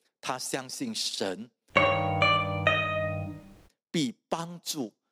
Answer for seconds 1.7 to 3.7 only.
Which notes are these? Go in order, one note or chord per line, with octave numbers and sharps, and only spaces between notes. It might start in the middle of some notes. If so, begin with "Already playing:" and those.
G2 D#3 C#5
D5
D#5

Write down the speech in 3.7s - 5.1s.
必帮助